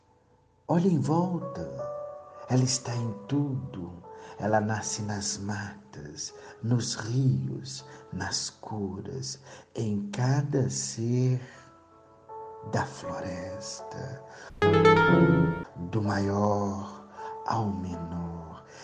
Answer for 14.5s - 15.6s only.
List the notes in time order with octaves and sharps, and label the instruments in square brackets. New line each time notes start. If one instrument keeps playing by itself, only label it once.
[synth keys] G2 E3 G#4
A4
A4
A#4
F2 C#3 E3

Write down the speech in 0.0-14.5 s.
Olhe em volta, ela está em tudo. Ela nasce nas matas, nos rios, nas curas, em cada ser da floresta,